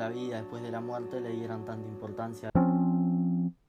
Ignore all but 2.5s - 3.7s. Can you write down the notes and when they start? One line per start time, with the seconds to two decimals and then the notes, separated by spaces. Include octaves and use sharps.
2.55 F3 C4 C#4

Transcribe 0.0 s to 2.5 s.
la vida después de la muerte le dieran tanta importancia